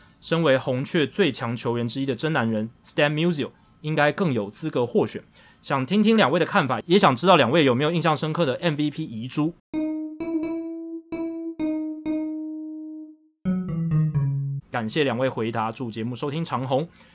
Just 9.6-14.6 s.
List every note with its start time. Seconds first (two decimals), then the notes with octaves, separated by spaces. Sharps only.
9.74 D#4
10.20 E4
10.33 D#4
10.43 E4
11.12 E4
11.60 D#4
12.06 D#4
13.45 F#3
13.68 E3
13.91 D#3
14.15 C#3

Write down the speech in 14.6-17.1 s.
感谢两位回答，祝节目收听长虹，